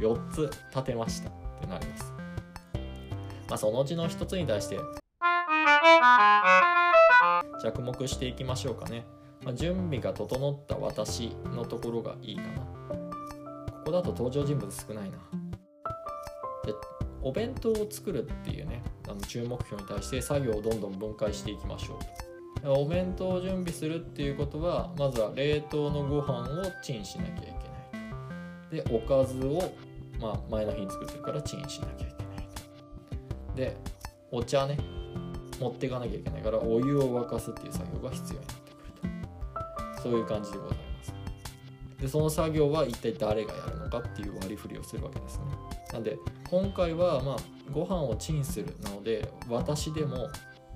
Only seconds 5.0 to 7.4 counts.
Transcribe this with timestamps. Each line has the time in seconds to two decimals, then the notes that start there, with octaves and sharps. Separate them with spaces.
5.23 F4
5.48 D#4
5.66 D4
5.83 E4
6.01 B3
6.17 G#3
6.43 F#3
6.61 F4
6.75 F4
6.93 E5
7.10 B4
7.21 F3